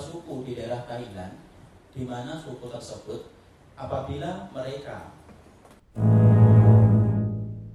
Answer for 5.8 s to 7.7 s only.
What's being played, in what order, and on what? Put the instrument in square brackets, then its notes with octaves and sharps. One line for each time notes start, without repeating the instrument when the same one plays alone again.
[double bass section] A1 G2 A#2 G#3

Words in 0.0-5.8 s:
suku di daerah Thailand di mana suku tersebut apabila mereka